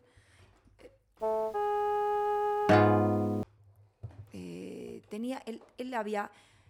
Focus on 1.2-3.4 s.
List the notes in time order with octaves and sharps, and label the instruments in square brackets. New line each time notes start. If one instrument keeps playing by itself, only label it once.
[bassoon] A3
G#4
[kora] G#2 B3 F4